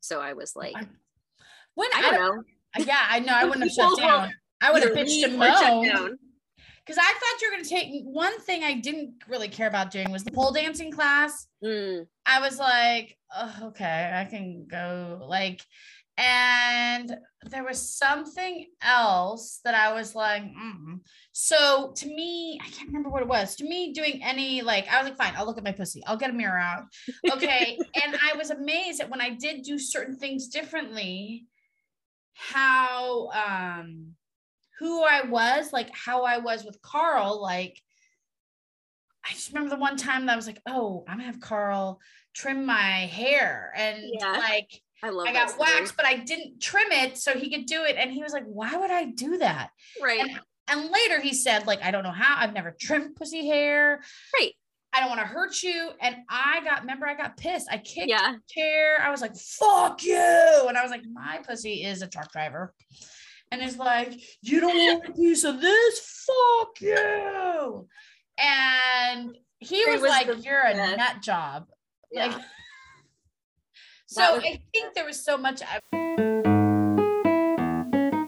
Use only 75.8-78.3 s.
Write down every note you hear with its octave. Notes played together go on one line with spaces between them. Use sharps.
E4
A3
G#2
G#4
E4
E2
C#4
D#4